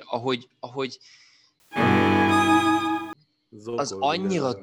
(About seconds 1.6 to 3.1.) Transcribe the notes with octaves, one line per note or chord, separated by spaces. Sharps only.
G2 B2 D3 E4 G#5
D#6